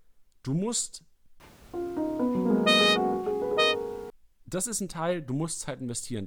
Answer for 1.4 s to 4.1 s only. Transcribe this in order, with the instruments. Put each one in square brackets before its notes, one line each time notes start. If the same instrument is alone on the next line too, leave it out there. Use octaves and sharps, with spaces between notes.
[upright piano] F4
D#4
B3
F#3
A#3
G#3
[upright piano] B3 [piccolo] D#5
[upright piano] G#4
F#4
F#4
G#4
B4
G#4
[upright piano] A#4 [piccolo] D#5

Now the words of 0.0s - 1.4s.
Du musst